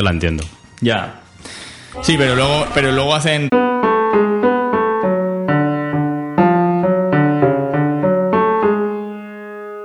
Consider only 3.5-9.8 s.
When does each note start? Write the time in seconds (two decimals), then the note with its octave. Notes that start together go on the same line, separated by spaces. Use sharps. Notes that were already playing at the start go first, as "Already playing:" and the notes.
3.52 B3
3.83 A3
4.13 G#3
4.43 B3
4.73 A3
5.03 F#3
5.48 D3
5.93 D3
6.38 F3
6.83 F#3
7.12 D3
7.42 C#3
7.73 D3
8.03 F#3
8.33 A3
8.62 G#3